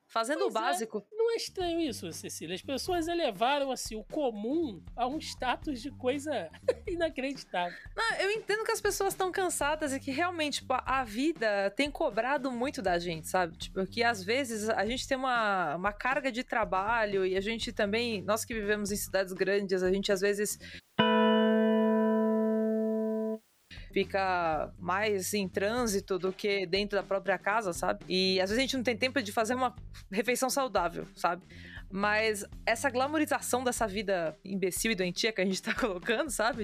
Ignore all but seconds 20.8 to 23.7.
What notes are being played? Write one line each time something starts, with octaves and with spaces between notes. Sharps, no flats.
A3 B4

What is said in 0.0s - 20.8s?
Fazendo pois o é. básico. É, não é estranho isso, Cecília. As pessoas elevaram assim o comum a um status de coisa inacreditável. Não, eu entendo que as pessoas estão cansadas e que realmente tipo, a vida tem cobrado muito da gente, sabe? Tipo, que às vezes a gente tem uma, uma carga de trabalho e a gente também, nós que vivemos em cidades grandes, a gente às vezes